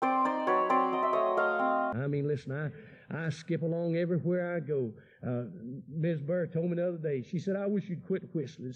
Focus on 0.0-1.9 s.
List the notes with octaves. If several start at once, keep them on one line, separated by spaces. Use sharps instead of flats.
C4 C5 D5
D#4 C5 D5
F#3 B4 C#5
C4 C5 D5
F#3 D#5
E5
A3 C#5 D#5
A3 D#5 F5
C4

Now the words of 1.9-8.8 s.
I mean, listen, I, I skip along everywhere I go. Uh, Ms. Burr told me the other day, she said, I wish you'd quit whistling.